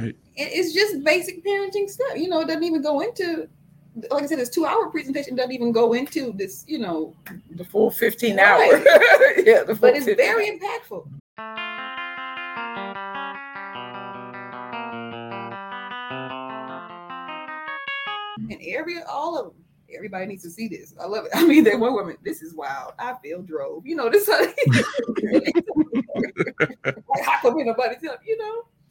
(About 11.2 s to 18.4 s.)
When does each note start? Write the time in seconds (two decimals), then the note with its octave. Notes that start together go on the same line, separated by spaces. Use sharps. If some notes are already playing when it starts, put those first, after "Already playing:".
11.38 A3
11.57 F4
11.78 C4
11.97 F4
12.17 C4
12.37 F4
12.57 A#3
12.76 G3
12.95 G3
13.15 C#4
13.35 C#4
13.55 G3
13.75 B2
13.94 G3
14.14 B2
14.34 G3
14.53 B2
14.73 A#3
14.93 A#2
15.13 A#2
15.31 G3
15.51 G3
15.72 B3
15.91 B3
16.11 C3
16.30 C3
16.50 A3
16.69 F3
16.90 F3
17.10 C4
17.28 D#4
17.48 D#4
17.68 C#5
17.88 C#5
18.07 G#4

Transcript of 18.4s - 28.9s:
And every, all of them, everybody needs to see this. I love it. I mean, that one woman, this is wild. I feel drove. You know, this, like, how come ain't nobody tell you know?